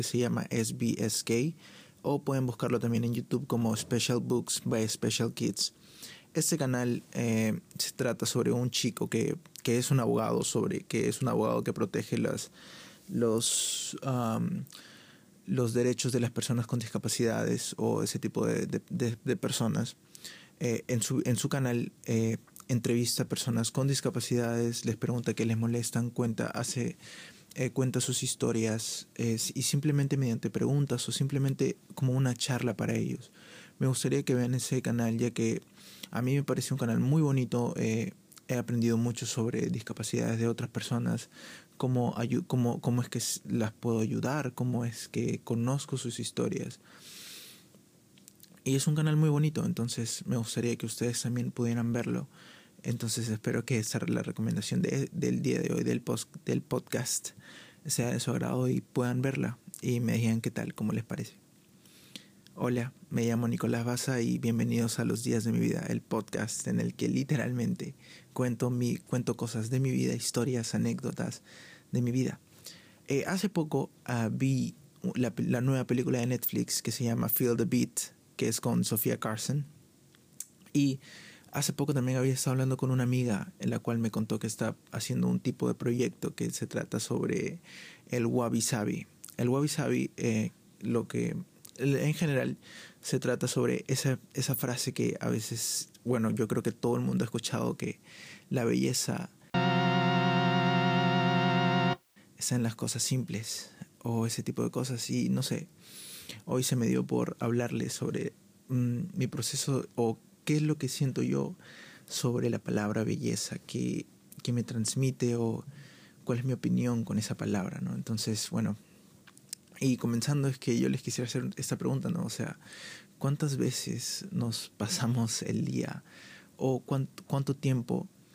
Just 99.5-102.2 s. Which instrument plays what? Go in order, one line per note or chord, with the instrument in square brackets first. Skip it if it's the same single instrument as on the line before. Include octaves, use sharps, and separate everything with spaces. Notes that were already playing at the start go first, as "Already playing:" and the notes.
[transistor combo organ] C3 F3 F#3 F5 A#5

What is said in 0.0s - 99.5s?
se llama SBSK o pueden buscarlo también en YouTube como Special Books by Special Kids. Este canal eh, se trata sobre un chico que, es un abogado sobre que es un abogado que protege las, los los derechos de las personas con discapacidades o ese tipo de, personas. Eh, en, su, en su canal eh, entrevista a personas con discapacidades, les pregunta qué les molestan, cuenta, hace, eh, cuenta sus historias y simplemente mediante preguntas o simplemente como una charla para ellos. Me gustaría que vean ese canal ya que a mí me parece un canal muy bonito. he aprendido mucho sobre discapacidades de otras personas, cómo, cómo, cómo es que las puedo ayudar, cómo es que conozco sus historias. Y es un canal muy bonito, entonces me gustaría que ustedes también pudieran verlo. Entonces espero que esa la recomendación del día de hoy del, post, del podcast sea de su agrado y puedan verla y me digan qué tal, cómo les parece. Hola, me llamo Nicolás Baza y bienvenidos a Los Días de mi Vida, el podcast en el que literalmente cuento, mi, cuento cosas de mi vida, historias, anécdotas de mi vida. Eh, hace poco ah, vi la, la, nueva película de Netflix que se llama Feel the Beat, que es con Sofía Carson. Y hace poco también había estado hablando con una amiga en la cual me contó que está haciendo un tipo de proyecto que se trata sobre el wabi sabi. El wabi sabi, eh, lo que en general se trata sobre esa, esa frase que a veces, bueno, yo creo que todo el mundo ha escuchado que la belleza